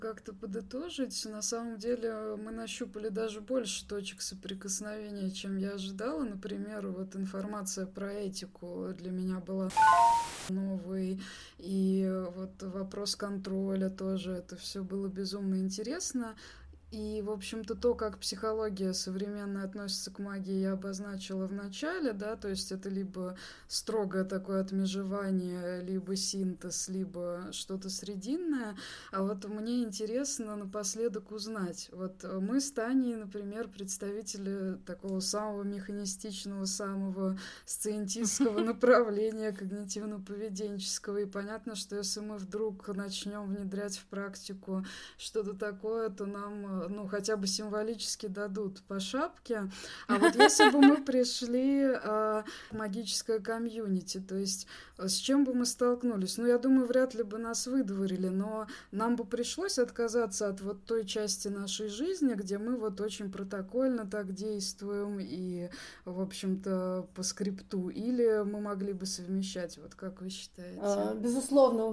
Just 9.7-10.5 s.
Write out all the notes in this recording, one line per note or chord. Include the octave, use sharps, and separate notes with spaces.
A5
F#6
C6
F5
A#5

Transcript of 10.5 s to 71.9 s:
новой, и вот вопрос контроля тоже, это все было безумно интересно. И, в общем-то, то, как психология современная относится к магии, я обозначила в начале, да, то есть это либо строгое такое отмежевание, либо синтез, либо что-то срединное. А вот мне интересно напоследок узнать. Вот мы с Таней, например, представители такого самого механистичного, самого сциентистского направления когнитивно-поведенческого. И понятно, что если мы вдруг начнем внедрять в практику что-то такое, то нам ну, хотя бы символически дадут по шапке. А вот если бы мы пришли э, в магическое комьюнити, то есть э, с чем бы мы столкнулись? Ну, я думаю, вряд ли бы нас выдворили, но нам бы пришлось отказаться от вот той части нашей жизни, где мы вот очень протокольно так действуем и, в общем-то, по скрипту. Или мы могли бы совмещать, вот как вы считаете? А, безусловно, мы